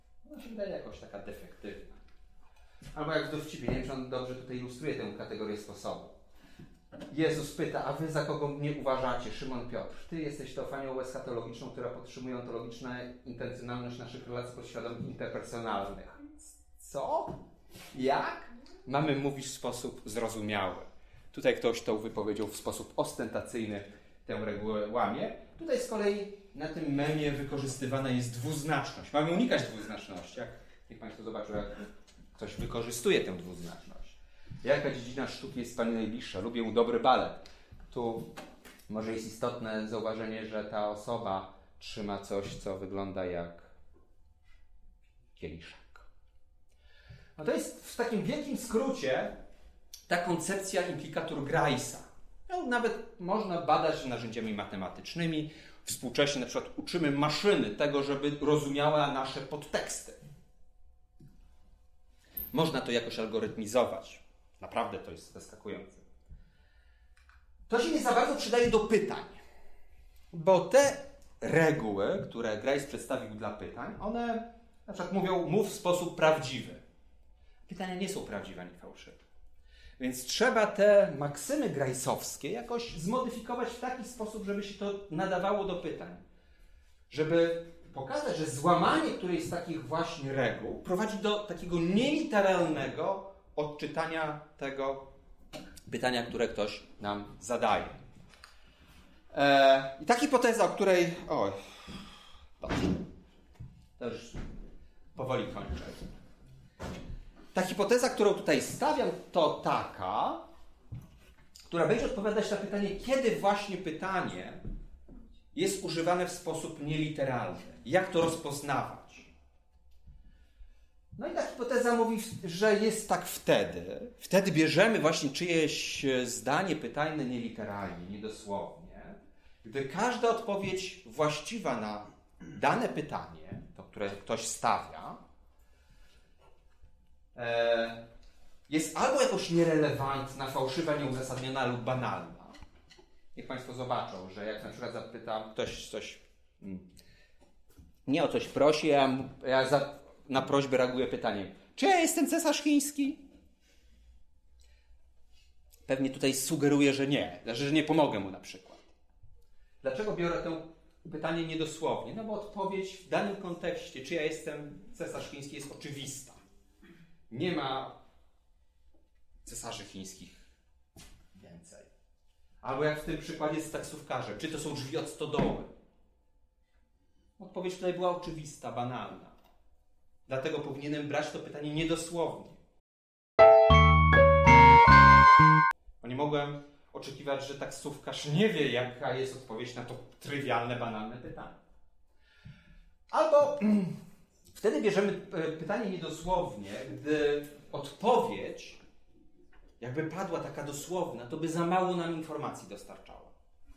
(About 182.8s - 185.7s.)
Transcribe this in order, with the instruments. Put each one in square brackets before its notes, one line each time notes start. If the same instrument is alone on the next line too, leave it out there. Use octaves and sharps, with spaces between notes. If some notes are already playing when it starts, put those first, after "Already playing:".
[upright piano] A4 E5 G5
[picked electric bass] D#2 [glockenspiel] C#6 C#7
[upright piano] C#5 G#6
[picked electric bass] D#2 C3 [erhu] A#4 [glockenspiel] A#5 C7 C#7
[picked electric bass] C#2 C#3 [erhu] C6 [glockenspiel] F#6 G6
[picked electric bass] D#3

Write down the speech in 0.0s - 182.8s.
No się wydaje jakoś taka defektywna. Albo jak w dowcipie, nie wiem, czy on dobrze tutaj ilustruje tę kategorię sposobu. Jezus pyta, a wy za kogo mnie uważacie? Szymon Piotr. Ty jesteś teofanią eschatologiczną, która podtrzymuje ontologiczną intencjonalność naszych relacji podświadomych interpersonalnych. Co? Jak? Mamy mówić w sposób zrozumiały. Tutaj ktoś tą wypowiedział w sposób ostentacyjny tę regułę łamie. Tutaj z kolei na tym memie wykorzystywana jest dwuznaczność. Mamy unikać dwuznaczności. Jak, niech Państwo zobaczą, jak ktoś wykorzystuje tę dwuznaczność. Jaka dziedzina sztuki jest Pani najbliższa? Lubię dobry balet. Tu może jest istotne zauważenie, że ta osoba trzyma coś, co wygląda jak kieliszek. No to jest w takim wielkim skrócie ta koncepcja implikatur Graisa. No, nawet można badać narzędziami matematycznymi. Współcześnie na przykład uczymy maszyny tego, żeby rozumiała nasze podteksty. Można to jakoś algorytmizować. Naprawdę to jest zaskakujące. To się nie za bardzo przydaje do pytań, bo te reguły, które Grace przedstawił dla pytań, one na przykład mówią, mów w sposób prawdziwy. Pytania nie są prawdziwe ani fałszywe. Więc trzeba te maksymy grajsowskie jakoś zmodyfikować w taki sposób, żeby się to nadawało do pytań. Żeby pokazać, że złamanie którejś z takich właśnie reguł prowadzi do takiego nieliteralnego odczytania tego pytania, które ktoś nam zadaje. E, I ta hipoteza, o której. Oj, dobrze. To już powoli kończę. Ta hipoteza, którą tutaj stawiam, to taka, która będzie odpowiadać na pytanie, kiedy właśnie pytanie jest używane w sposób nieliteralny. Jak to rozpoznawać? No i ta hipoteza mówi, że jest tak wtedy. Wtedy bierzemy właśnie czyjeś zdanie pytajne nieliteralnie, niedosłownie, gdy każda odpowiedź właściwa na dane pytanie, to które ktoś stawia, e, jest albo jakoś nierelewantna, fałszywa, nieuzasadniona lub banalna. Niech Państwo zobaczą, że jak na przykład zapytam, ktoś coś mm, nie o coś prosi, ja, ja za, na prośbę reaguję pytaniem, czy ja jestem cesarz chiński? Pewnie tutaj sugeruję, że nie, że nie pomogę mu na przykład. Dlaczego biorę to pytanie niedosłownie? No bo odpowiedź w danym kontekście, czy ja jestem cesarz chiński, jest oczywista. Nie ma cesarzy chińskich więcej. Albo jak w tym przykładzie z taksówkarzem, czy to są drzwi od stodoły? Odpowiedź tutaj była oczywista, banalna. Dlatego powinienem brać to pytanie niedosłownie,